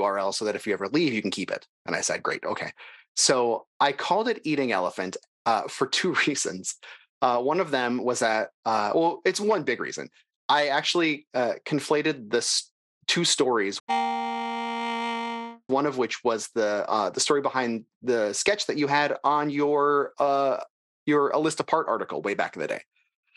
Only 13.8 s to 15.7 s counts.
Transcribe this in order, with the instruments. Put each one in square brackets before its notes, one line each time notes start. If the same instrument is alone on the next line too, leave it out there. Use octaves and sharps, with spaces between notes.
[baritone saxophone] A#3 [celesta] G5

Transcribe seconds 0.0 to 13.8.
URL so that if you ever leave, you can keep it. And I said, great, okay. So I called it Eating Elephant uh, for two reasons. Uh, one of them was that, uh, well, it's one big reason. I actually uh, conflated this two stories.